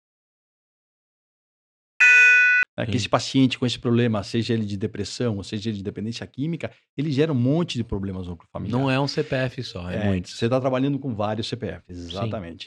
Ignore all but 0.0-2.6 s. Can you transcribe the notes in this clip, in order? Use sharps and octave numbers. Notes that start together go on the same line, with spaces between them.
F#6 A6 B6 D#7 E7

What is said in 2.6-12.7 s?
Né? Que sim. esse paciente com esse problema, seja ele de depressão, ou seja ele de dependência química, ele gera um monte de problemas no familiar. Não é um CPF só, é, É, muito. Você está trabalhando com vários CPFs, exatamente.